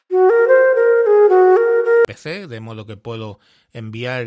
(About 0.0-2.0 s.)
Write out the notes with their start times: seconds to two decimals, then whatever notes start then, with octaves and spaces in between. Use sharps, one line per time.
0.11 F#4
0.30 A#4
0.48 C5
0.75 A#4
1.03 A#4
1.06 G#4
1.29 F#4
1.56 A#4
1.84 A#4